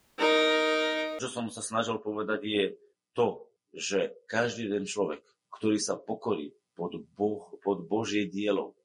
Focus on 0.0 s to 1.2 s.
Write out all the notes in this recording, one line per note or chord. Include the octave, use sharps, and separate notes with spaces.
D#4 A#4